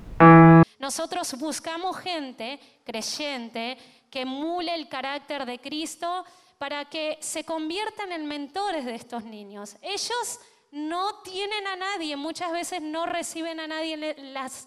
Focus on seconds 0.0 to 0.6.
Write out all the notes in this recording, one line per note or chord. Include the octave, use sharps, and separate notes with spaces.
E3